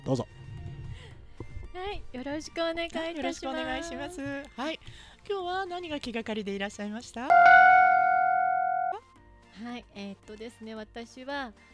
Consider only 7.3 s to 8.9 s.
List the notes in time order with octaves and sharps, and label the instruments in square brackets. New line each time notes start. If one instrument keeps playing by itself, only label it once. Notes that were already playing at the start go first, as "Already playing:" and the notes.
Already playing: [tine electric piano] F5 F#5
F#5